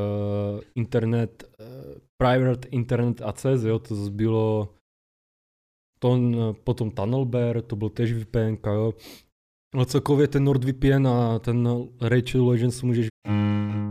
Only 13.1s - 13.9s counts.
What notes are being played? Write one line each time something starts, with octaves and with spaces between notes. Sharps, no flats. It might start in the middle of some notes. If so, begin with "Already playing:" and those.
G#2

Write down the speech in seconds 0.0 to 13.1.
uh, internet, uh, private internet access, jo, to bylo to, potom Tunnelbear, to byl tež VPN, jo. Ale celkově ten NordVPN a ten Shadow Legends můžeš